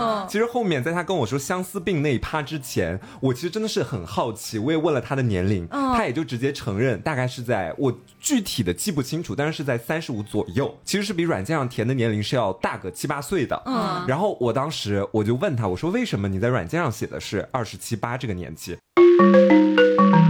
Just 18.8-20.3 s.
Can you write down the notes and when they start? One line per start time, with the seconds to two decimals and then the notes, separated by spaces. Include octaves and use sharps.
18.97 F4
19.19 G3
19.34 C5
19.50 D#4
19.78 B4
19.99 G3
20.13 E3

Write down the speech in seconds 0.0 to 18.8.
嗯其实后面在他跟我说相思病那一趴之前，我其实真的是很好奇，我也问了他的年龄，他也就直接承认，大概是在我具体的记不清楚，但是是在三十五左右，其实是比软件上填的年龄是要大个七八岁的。嗯，然后我当时我就问他，我说为什么你在软件上写的是二十七八这个年纪？